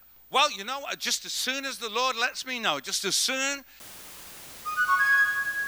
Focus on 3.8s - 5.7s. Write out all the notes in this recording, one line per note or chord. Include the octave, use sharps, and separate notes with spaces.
D#6
F#6
C#6
G#6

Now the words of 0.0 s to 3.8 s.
well, you know what? Just as soon as the Lord lets me know, just as soon